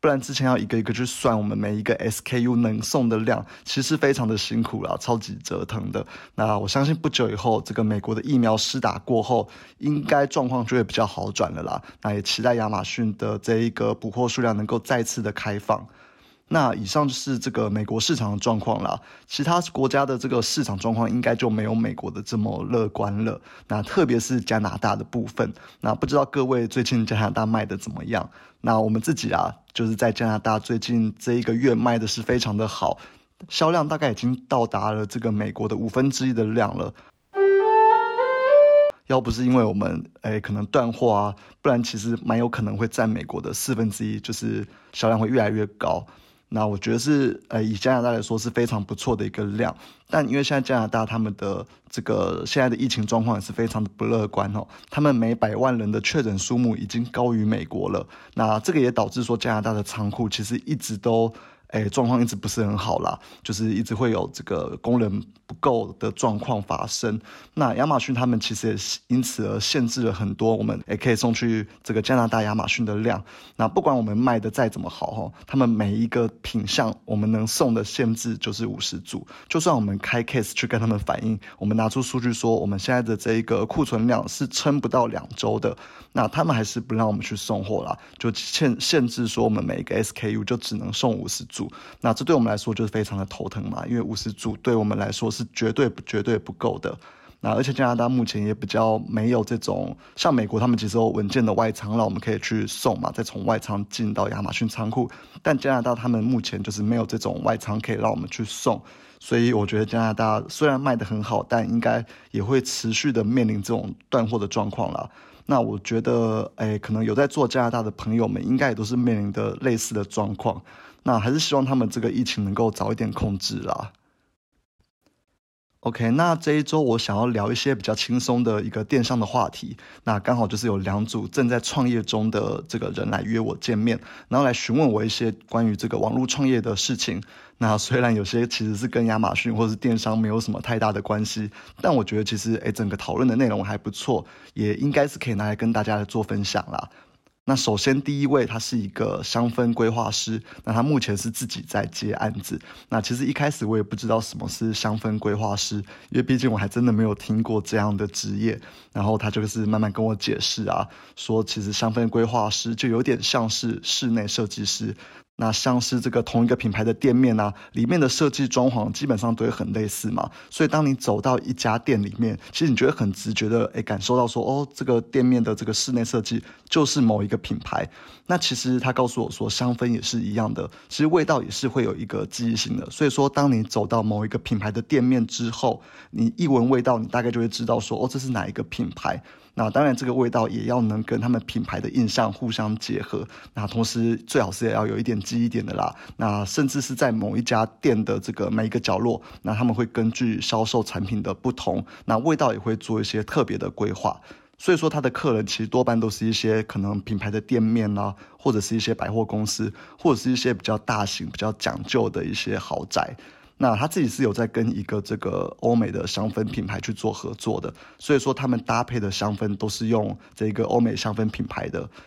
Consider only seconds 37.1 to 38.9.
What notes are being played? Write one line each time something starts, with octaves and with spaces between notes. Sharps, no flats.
G4
A4
A#4
C5
D5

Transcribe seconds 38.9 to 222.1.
要不是因为我们诶可能断货啊，不然其实蛮有可能会占美国的四分之一，就是销量会越来越高。那我觉得是呃以加拿大来说是非常不错的一个量，但因为现在加拿大他们的这个现在的疫情状况也是非常的不乐观哦，他们每百万人的确诊数目已经高于美国了。那这个也导致说加拿大的仓库其实一直都。哎，状况一直不是很好啦，就是一直会有这个工人不够的状况发生。那亚马逊他们其实也因此而限制了很多我们也可以送去这个加拿大亚马逊的量。那不管我们卖的再怎么好哈，他们每一个品相我们能送的限制就是五十组。就算我们开 case 去跟他们反映，我们拿出数据说我们现在的这一个库存量是撑不到两周的，那他们还是不让我们去送货啦，就限限制说我们每一个 SKU 就只能送五十组。组，那这对我们来说就是非常的头疼嘛，因为五十组对我们来说是绝对绝对不够的。那而且加拿大目前也比较没有这种像美国，他们其实有稳健的外仓，让我们可以去送嘛，再从外仓进到亚马逊仓库。但加拿大他们目前就是没有这种外仓可以让我们去送，所以我觉得加拿大虽然卖的很好，但应该也会持续的面临这种断货的状况啦。那我觉得，哎，可能有在做加拿大的朋友们，应该也都是面临的类似的状况。那还是希望他们这个疫情能够早一点控制啦。OK，那这一周我想要聊一些比较轻松的一个电商的话题。那刚好就是有两组正在创业中的这个人来约我见面，然后来询问我一些关于这个网络创业的事情。那虽然有些其实是跟亚马逊或是电商没有什么太大的关系，但我觉得其实诶整个讨论的内容还不错，也应该是可以拿来跟大家来做分享啦。那首先第一位，他是一个香氛规划师，那他目前是自己在接案子。那其实一开始我也不知道什么是香氛规划师，因为毕竟我还真的没有听过这样的职业。然后他就是慢慢跟我解释啊，说其实香氛规划师就有点像是室内设计师。那像是这个同一个品牌的店面啊，里面的设计装潢基本上都会很类似嘛，所以当你走到一家店里面，其实你觉得很直觉的，诶感受到说，哦，这个店面的这个室内设计就是某一个品牌。那其实他告诉我说，香氛也是一样的，其实味道也是会有一个记忆性的。所以说，当你走到某一个品牌的店面之后，你一闻味道，你大概就会知道说，哦，这是哪一个品牌。那当然，这个味道也要能跟他们品牌的印象互相结合。那同时，最好是也要有一点低一点的啦。那甚至是在某一家店的这个每一个角落，那他们会根据销售产品的不同，那味道也会做一些特别的规划。所以说他的客人其实多半都是一些可能品牌的店面啊，或者是一些百货公司，或者是一些比较大型、比较讲究的一些豪宅。那他自己是有在跟一个这个欧美的香氛品牌去做合作的，所以说他们搭配的香氛都是用这个欧美香氛品牌的。